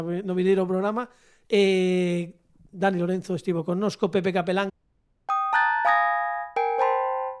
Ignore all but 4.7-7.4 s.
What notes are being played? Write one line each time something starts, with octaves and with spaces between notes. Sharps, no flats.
G5 D#6
A5 A#5 F#6 G6 A6
F5 G#5 B5 D#6 G#6 A#6
A#4 G5 G#5 D7
C5 G5 A5 B5 C6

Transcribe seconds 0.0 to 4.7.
no vindeiro programa eh, Dani Lorenzo estivo connosco, Pepe Capelán,